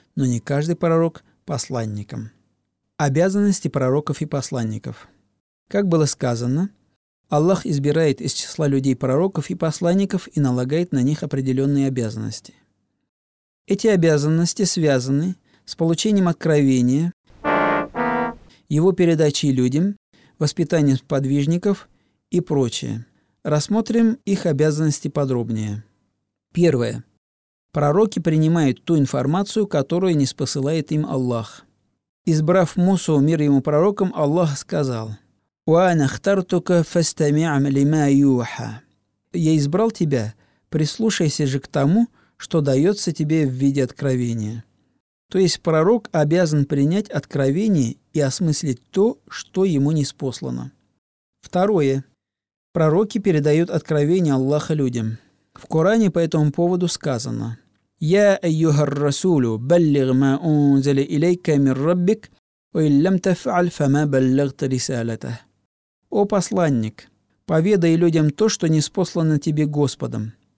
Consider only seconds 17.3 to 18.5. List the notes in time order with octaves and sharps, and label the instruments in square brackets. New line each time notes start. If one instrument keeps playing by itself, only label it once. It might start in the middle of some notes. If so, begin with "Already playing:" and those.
[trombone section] F#2 D#3 F3 G#3 A3 D4
C#3 E3 A#3 B3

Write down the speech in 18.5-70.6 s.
его передачей людям воспитанием подвижников и прочее. Рассмотрим их обязанности подробнее. Первое. Пророки принимают ту информацию, которую не спосылает им Аллах. Избрав Мусу, мир ему пророком, Аллах сказал «Уана хтартука фастами'ам лима юха» «Я избрал тебя, прислушайся же к тому, что дается тебе в виде откровения». То есть пророк обязан принять откровение и осмыслить то, что ему не спослано. Второе. Пророки передают откровение Аллаха людям. В Коране по этому поводу сказано «Я айюхар расулю, баллиг ма унзали илейка мир раббик, وإن таф'аль фама баллигт рисалатах». «О посланник, поведай людям то, что не спослано тебе Господом.